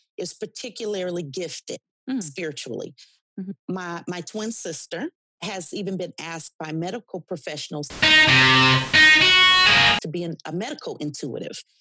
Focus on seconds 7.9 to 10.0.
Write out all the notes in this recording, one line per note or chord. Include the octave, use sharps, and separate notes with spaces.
D#4
C3
D#4
F#4
A#3 G#4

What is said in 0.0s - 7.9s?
is particularly gifted mm. spiritually. Mm-hmm. My, my twin sister has even been asked by medical professionals